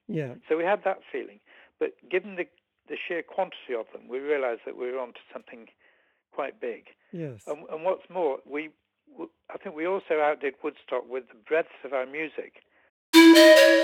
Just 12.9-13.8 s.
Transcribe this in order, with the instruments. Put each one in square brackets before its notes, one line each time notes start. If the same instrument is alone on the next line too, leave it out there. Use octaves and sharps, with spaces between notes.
[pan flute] E4
D#5
C#5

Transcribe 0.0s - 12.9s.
Yeah. So we had that feeling. But given the the sheer quantity of them, we realised that we were onto something quite big. Yes. And, and what's more, we I think we also outdid Woodstock with the breadth of our music,